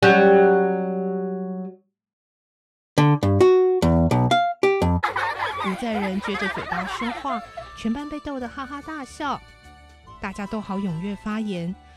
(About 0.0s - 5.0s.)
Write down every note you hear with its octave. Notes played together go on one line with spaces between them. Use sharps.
F#3 G3 C#4
D3
G2
F#4
E2
B1
F5
G4
F2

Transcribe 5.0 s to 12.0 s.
吴在人撅着嘴巴说话，全班被逗得哈哈大笑。大家都好踊跃发言，